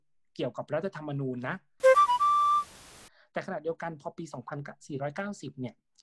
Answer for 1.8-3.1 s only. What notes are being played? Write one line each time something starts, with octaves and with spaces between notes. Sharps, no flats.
C5
D6
B5
D6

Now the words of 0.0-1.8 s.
เกี่ยวกับรัฐธรรมนูญนะ